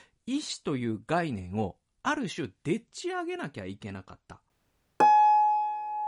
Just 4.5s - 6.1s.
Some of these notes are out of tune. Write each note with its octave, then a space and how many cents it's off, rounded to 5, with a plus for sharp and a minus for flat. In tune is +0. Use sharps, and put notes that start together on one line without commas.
G#5 +30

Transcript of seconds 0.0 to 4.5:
意志という概念をある種でっち上げなきゃいけなかった。